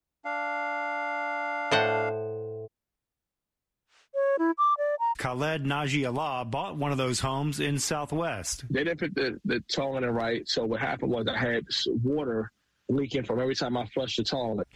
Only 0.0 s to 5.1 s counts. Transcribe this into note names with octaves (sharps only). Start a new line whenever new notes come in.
D4 F5
A2 C5 F#5
C#5
E4
D6
D5
A#5